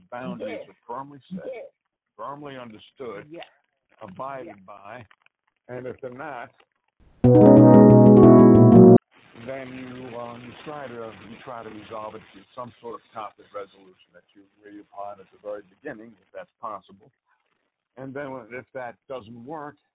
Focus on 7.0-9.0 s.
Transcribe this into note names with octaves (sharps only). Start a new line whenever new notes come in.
B2 B3
D#4
G#3 C#4
B2 D#4
G#3
B2
G#3
F#4
B2 E4
G#3
A#2
F#3 A#3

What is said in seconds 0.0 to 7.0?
boundaries Yes. are firmly set, Yes. firmly understood, Yes. abided by. And if they're not,